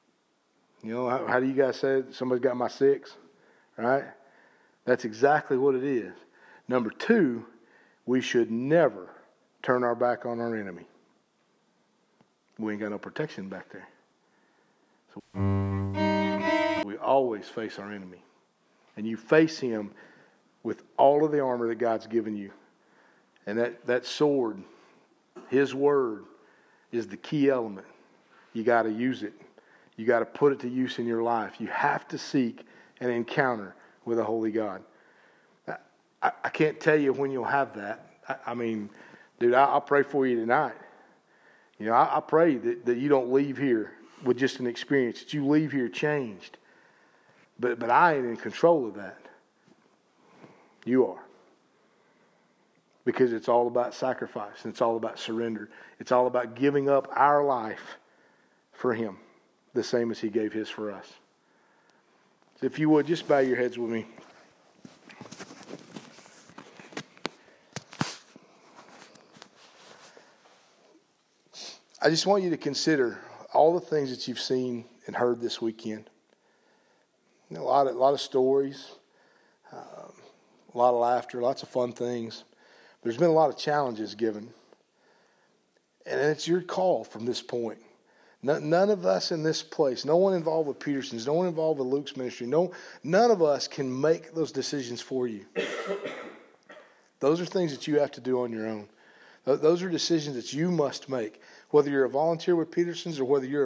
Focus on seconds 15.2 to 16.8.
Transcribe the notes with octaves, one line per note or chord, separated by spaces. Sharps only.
G2
G3 D#4
D#4 E4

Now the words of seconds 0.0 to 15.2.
You know, how, how do you guys say it? Somebody's got my six, right? That's exactly what it is. Number two, we should never turn our back on our enemy. We ain't got no protection back there. So